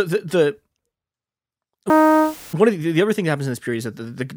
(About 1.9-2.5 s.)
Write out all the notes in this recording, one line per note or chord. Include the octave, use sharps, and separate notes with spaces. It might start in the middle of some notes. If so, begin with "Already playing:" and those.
Already playing: D#4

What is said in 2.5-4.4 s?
one of the, the other thing that happens in this period is that the, the,